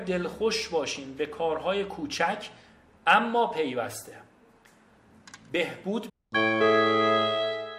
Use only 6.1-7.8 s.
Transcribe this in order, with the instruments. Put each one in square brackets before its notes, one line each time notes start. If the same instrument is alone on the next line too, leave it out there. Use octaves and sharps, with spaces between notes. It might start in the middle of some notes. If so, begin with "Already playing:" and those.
[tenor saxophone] A2 [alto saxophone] G5 [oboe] C#6 [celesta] G#6
[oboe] G#4 [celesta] A4 [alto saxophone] E5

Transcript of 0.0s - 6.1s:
دلخوش باشیم به کارهای کوچک اما پیوسته. بهبود